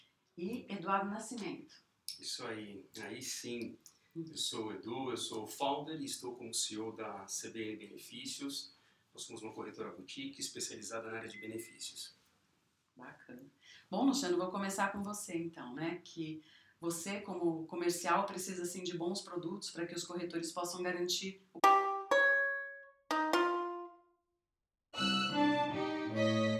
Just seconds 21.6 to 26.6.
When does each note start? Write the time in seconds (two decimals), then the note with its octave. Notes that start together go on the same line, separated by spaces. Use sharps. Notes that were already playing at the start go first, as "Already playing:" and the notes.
21.64 G4
22.11 C#5
23.11 D#4
23.33 F4
24.96 C2 E6 F#6
25.34 D4 A5
25.73 D#4 G4
26.13 A2 C#5 D#5 B6